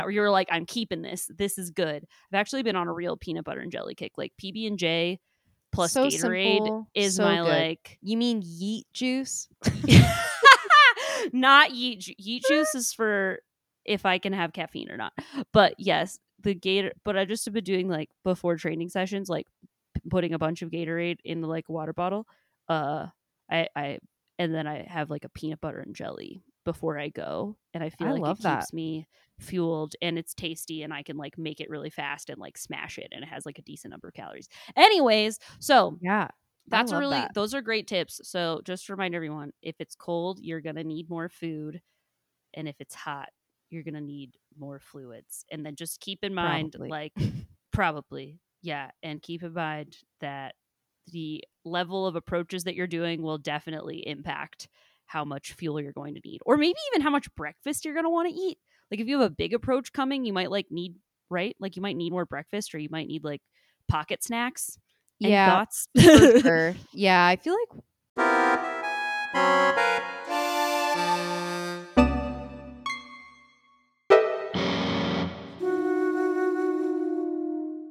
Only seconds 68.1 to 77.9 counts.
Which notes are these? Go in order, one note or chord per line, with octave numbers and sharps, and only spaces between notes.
B3 C4 E4 F4 G4 A#4
E5
G#5
F#3 C4 C#4 C#5 B5 C6
A#4 B4 F5 G#5 A#5
D4 F4 D5 A5
F3
C#2 B3 D5 A5 D#6 E7
C#6 C7
G4 A4 B4 D#5 E5
F2 G3 A#3 C#4
D#4 F4 F#4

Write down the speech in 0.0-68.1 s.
where you were like i'm keeping this this is good i've actually been on a real peanut butter and jelly kick like pb&j plus So gatorade simple, is so my good. like you mean yeet juice not yeet ju- yeet juice is for if I can have caffeine or not. But yes, the gator. But I just have been doing like before training sessions, like putting a bunch of Gatorade in the like water bottle. Uh, I I and then I have like a peanut butter and jelly before I go, and I feel I like love it that. keeps me fueled and it's tasty and I can like make it really fast and like smash it and it has like a decent number of calories. Anyways, so yeah that's a really that. those are great tips. So just to remind everyone, if it's cold, you're gonna need more food, and if it's hot, you're gonna need more fluids. And then just keep in mind, Probably. like probably, yeah, and keep in mind that the level of approaches that you're doing will definitely impact how much fuel you're going to need, or maybe even how much breakfast you're gonna want to eat. Like if you have a big approach coming, you might like need right, like you might need more breakfast, or you might need like pocket snacks. Yeah thoughts? sure. Yeah, I feel like